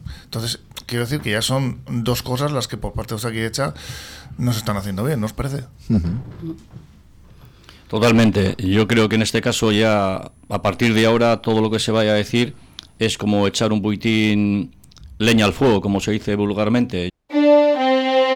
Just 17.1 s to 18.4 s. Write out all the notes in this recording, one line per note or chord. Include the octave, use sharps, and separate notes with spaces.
D4
C4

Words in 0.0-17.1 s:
Entonces, quiero decir que ya son dos cosas las que por parte de hecha no se están haciendo bien, ¿no os parece? Totalmente. Yo creo que en este caso ya a partir de ahora todo lo que se vaya a decir es como echar un buitín leña al fuego, como se dice vulgarmente.